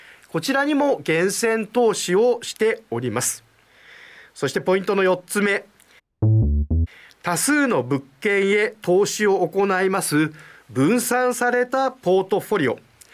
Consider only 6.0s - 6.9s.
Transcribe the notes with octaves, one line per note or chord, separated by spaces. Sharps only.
A2
D2
E2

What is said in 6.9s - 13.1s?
多数の物件へ投資を行います分散されたポートフォリオ。